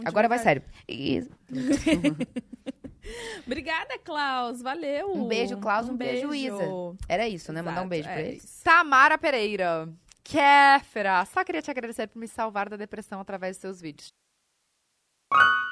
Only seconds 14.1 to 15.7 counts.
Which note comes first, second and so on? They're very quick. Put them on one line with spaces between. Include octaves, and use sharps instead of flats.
C#6 D#6 F6 F#6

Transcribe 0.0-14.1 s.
Agora vai sério. Isa. Obrigada, Klaus. Valeu. Um beijo, Klaus, um beijo, Isa. Era isso, né? Mandar um Exato, beijo pra é eles. isso. Tamara Pereira. Kéfera, só queria te agradecer por me salvar da depressão através dos seus vídeos.